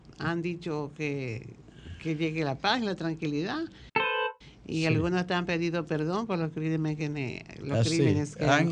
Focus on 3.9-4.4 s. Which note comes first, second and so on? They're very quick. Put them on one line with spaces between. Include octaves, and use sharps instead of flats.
A4 C5 B4